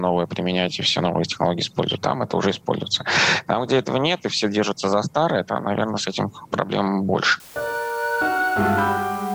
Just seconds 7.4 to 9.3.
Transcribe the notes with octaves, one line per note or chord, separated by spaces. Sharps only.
A#4 D5 F#6
D#4 F#4 F6
G2 G3 G#3 F4 F#4 E5
G4 B5 E6 G6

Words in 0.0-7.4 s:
новое применять и все новые технологии использовать, там это уже используется. Там, где этого нет, и все держатся за старое, там, наверное, с этим проблем больше.